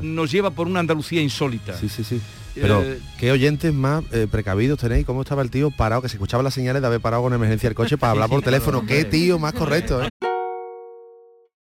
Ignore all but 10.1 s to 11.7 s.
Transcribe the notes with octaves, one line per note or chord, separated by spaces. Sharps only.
F#4 A#4 F#5